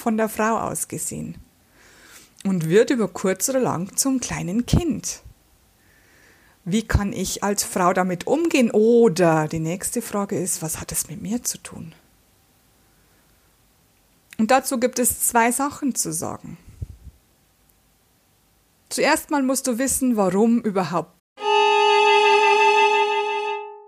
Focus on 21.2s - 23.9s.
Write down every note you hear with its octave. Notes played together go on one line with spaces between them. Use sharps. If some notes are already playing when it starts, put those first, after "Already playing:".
G#4 A5